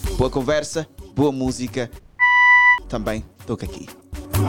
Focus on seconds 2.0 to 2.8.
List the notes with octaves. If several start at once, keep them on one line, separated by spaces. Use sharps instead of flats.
B5